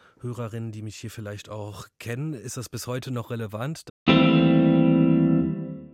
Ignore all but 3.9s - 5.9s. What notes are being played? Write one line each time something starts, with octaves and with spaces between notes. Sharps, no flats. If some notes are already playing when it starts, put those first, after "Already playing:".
D#2 E3 G3 A3 C4